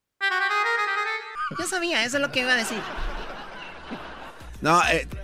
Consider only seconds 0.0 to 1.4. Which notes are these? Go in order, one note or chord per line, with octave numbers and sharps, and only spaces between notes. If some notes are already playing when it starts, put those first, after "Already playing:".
G4
F#4
G4
G#4
A#4
G#4
G4
G#4
A4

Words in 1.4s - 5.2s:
Yo sabía, eso es lo que iba a decir. No, eh,